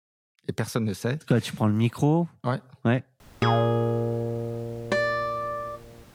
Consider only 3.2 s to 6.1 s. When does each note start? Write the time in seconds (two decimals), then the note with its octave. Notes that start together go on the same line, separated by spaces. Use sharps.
3.42 A#2 G#4
4.92 D5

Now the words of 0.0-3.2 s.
Et personne ne sait. quoi, tu prends le micro.